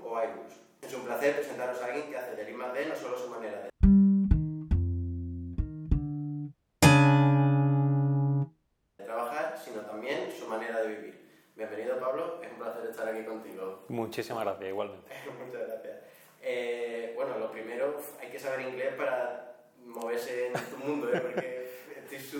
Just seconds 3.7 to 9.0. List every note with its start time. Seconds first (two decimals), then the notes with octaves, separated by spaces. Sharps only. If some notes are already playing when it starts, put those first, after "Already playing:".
3.83 G3
4.31 D#3
4.71 F2
5.58 D#3
5.91 D3
6.82 C#3 D4 G#5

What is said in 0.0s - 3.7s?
o Airbus. Es un placer presentaros a alguien que hace del I+D no solo su manera de